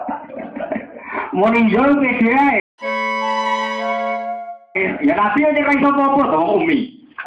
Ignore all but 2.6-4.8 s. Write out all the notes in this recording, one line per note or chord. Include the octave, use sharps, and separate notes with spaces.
A3 C#5 B5
A5
F5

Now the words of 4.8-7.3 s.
ya Nabi aja iso apa sama Umi.